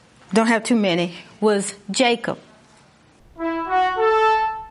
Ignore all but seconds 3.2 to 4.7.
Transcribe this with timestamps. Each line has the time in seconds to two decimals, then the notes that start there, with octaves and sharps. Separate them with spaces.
3.38 E4
3.68 F#4
3.98 A4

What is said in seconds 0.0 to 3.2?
don't have too many, was Jacob.